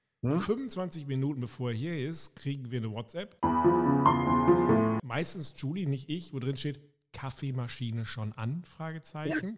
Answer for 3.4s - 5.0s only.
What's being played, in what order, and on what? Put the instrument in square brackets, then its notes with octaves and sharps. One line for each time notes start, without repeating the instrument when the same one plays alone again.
[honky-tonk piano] E2 B5
F3
C#3
E2 C6
E2
F3
A2